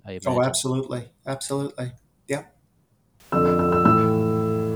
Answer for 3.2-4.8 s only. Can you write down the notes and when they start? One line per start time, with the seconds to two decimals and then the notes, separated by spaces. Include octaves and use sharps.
3.32 F2 D3 F3 E6
3.46 E6
3.59 E6
3.72 E6
3.85 A2 E3 E6